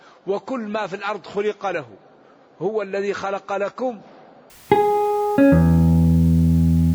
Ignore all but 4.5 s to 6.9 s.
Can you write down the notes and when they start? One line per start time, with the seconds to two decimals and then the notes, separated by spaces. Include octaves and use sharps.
4.72 G#4
5.38 C#4
5.52 E2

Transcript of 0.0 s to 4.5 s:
وكل ما في الأرض خلق له. هو الذي خلق لكم